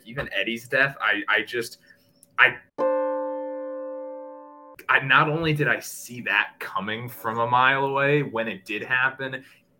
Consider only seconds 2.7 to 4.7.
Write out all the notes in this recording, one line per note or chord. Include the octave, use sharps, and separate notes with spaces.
D4 C5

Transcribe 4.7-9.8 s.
I not only did I see that coming from a mile away when it did happen,